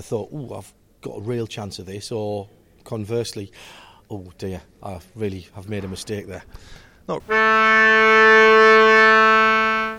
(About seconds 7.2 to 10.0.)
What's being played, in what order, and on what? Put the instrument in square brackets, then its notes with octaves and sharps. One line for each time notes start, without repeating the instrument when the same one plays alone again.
[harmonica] A3 A4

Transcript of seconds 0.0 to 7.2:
thought, "Oh, I've got a real chance of this," or conversely, "Oh dear, I really have made a mistake there"? Not